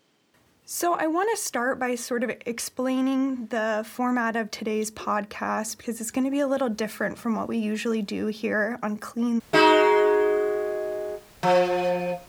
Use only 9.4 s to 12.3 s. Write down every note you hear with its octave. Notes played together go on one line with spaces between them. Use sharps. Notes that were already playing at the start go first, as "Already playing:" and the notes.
G#3 D#4 F#4
F3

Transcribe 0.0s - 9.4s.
So, I want to start by sort of explaining the format of today's podcast because it's going to be a little different from what we usually do here on Clean